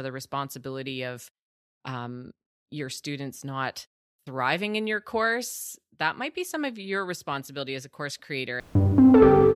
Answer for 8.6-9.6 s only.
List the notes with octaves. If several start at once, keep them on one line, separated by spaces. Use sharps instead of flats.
G2
C4
A4
G1 G4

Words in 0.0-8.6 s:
of the responsibility of um, your students not thriving in your course that might be some of your responsibility as a course creator